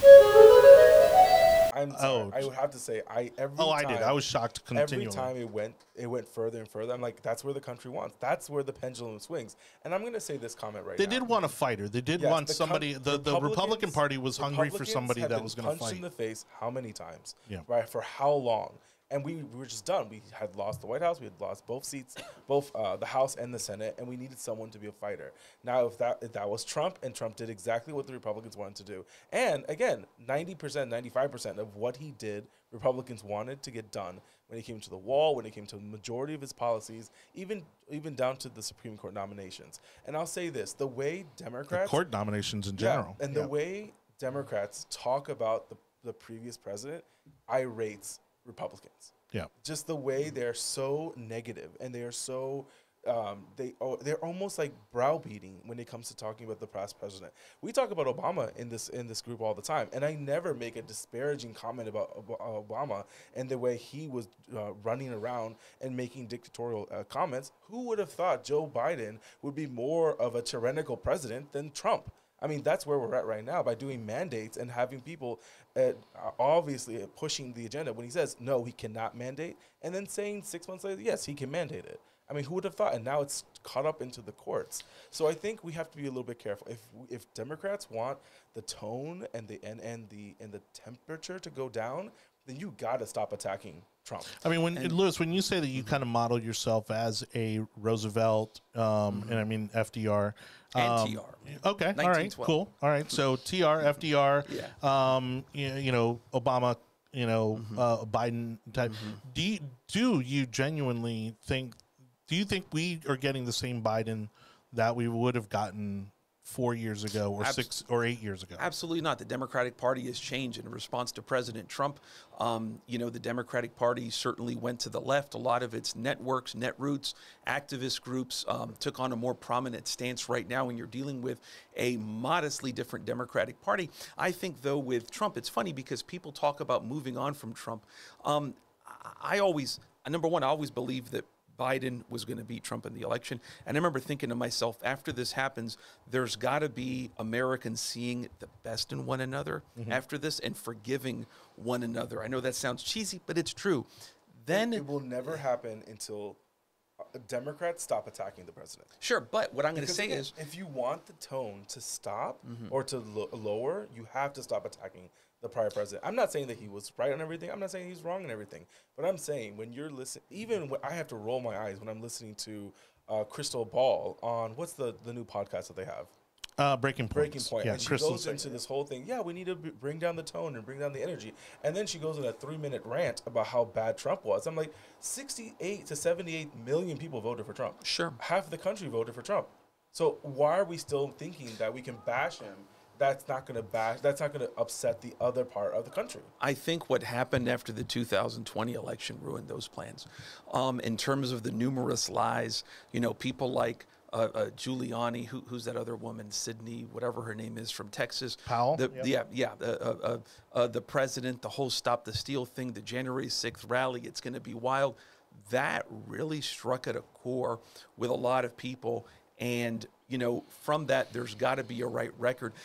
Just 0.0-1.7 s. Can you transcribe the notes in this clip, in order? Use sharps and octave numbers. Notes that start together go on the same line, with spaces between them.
C#5
G#4
A4
B4
C#5
D#5
E5
F#5
E5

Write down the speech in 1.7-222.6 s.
I'm sorry. Oh, I would have to say I every Oh, I did. I was shocked Every continually. time it went it went further and further. I'm like, that's where the country wants. That's where the pendulum swings. And I'm gonna say this comment right They now. did want a fighter. They did Yes, want the com- somebody. The, the Republican Party was hungry for somebody that was going to fight. in the face how many times? Yeah. Right. For how long? And we, we were just done. We had lost the White House. We had lost both seats, both uh, the House and the Senate, and we needed someone to be a fighter. Now, if that if that was Trump, and Trump did exactly what the Republicans wanted to do, and again, ninety percent, ninety five percent of what he did, Republicans wanted to get done when it came to the wall, when it came to the majority of his policies, even even down to the Supreme Court nominations. And I'll say this: the way Democrats Court nominations in yeah, general. and Yeah. the way Democrats talk about the, the previous president irates Republicans. yeah. Just the way they're so negative and they are so um, they oh, they're almost like browbeating when it comes to talking about the past president. We talk about Obama in this in this group all the time, and I never make a disparaging comment about Obama and the way he was uh, running around and making dictatorial uh, comments. Who would have thought Joe Biden would be more of a tyrannical president than Trump? I mean, that's where we're at right now by doing mandates and having people uh, obviously pushing the agenda when he says, no, he cannot mandate, and then saying six months later, yes, he can mandate it. I mean, who would have thought? And now it's caught up into the courts. So I think we have to be a little bit careful. If if Democrats want the tone and the and, and the and the temperature to go down, then you got to stop attacking Trump. I mean, when Luis, when you say that you kind of model yourself as a Roosevelt, um, and I mean FDR, And um, TR. Okay, all right, cool, all right. so TR, FDR, Yeah. um, you, you know, Obama, you know, uh, Biden type. Do you, do you genuinely think? Do you think we are getting the same Biden that we would have gotten four years ago, or Abs- six, or eight years ago? Absolutely not. The Democratic Party has changed in response to President Trump. Um, you know, the Democratic Party certainly went to the left. A lot of its networks, netroots, activist groups um, took on a more prominent stance right now when you're dealing with a modestly different Democratic Party. I think, though, with Trump, it's funny because people talk about moving on from Trump. Um, I always, number one, I always believe that Biden was going to beat Trump in the election. And I remember thinking to myself, after this happens, there's got to be Americans seeing the best in one another after this and forgiving one another. I know that sounds cheesy, but it's true. Then, It will never happen until uh, Democrats stop attacking the president. sure, but what I'm going to say is, if you want the tone to stop Mm-hmm. or to lo- lower, you have to stop attacking the prior president. I'm not saying that he was right on everything. I'm not saying he's wrong on everything. But I'm saying when you're listening, even when I have to roll my eyes when I'm listening to uh, Krystal Ball on what's the the new podcast that they have. Uh, breaking point. Breaking point. Yeah, and she Krystal's goes into this whole thing. Yeah, we need to b- bring down the tone and bring down the energy. And then she goes in a three minute rant about how bad Trump was. I'm like, 68 to 78 million people voted for Trump. Sure. Half the country voted for Trump. So why are we still thinking that we can bash him? That's not going to bash. That's not going to upset the other part of the country. I think what happened after the 2020 election ruined those plans. Um, in terms of the numerous lies, you know, people like uh, uh, Giuliani, who, who's that other woman, Sidney, whatever her name is, from Texas. Powell? The, Yep. Yeah, yeah. The, uh, uh, uh, the president, the whole Stop the Steal thing, the January 6th rally, it's going to be wild. That really struck at a core with a lot of people. And, you know, from that, there's got to be a right record.